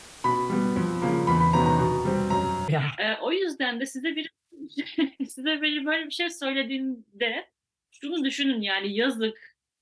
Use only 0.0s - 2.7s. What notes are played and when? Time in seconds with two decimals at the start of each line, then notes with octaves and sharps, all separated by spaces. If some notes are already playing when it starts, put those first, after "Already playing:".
0.24 B2 B5
0.50 G3 B3
0.76 F2
1.02 C#3 F3 A#3
1.27 E2 B5
1.40 B5
1.53 C3 D#3 F#3 B3 A#5
1.66 A#5
1.79 B2
2.05 G3 C4
2.30 F#2 A#5